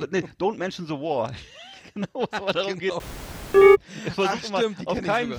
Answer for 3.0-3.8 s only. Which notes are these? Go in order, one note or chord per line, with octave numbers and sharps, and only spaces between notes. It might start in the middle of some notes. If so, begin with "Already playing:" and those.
G4
G#4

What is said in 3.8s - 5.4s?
geht. Er versucht Ach, immer, stimmt, auf keinen.